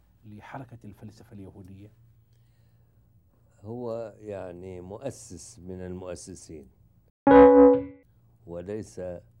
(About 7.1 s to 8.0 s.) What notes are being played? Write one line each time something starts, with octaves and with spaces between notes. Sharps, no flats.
C#4 B4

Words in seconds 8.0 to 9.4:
وليس آه،